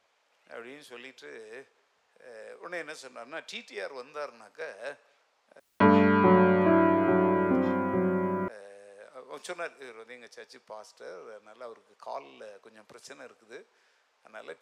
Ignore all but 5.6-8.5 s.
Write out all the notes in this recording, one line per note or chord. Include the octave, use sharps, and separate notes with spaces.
G2 A3
F#3
E4
F#3
C4
F#3